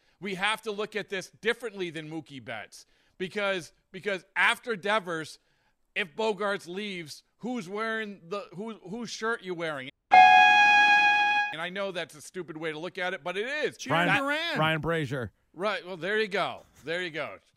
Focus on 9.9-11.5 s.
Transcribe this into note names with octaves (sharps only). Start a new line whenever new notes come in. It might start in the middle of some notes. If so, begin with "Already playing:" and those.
F#5 G#5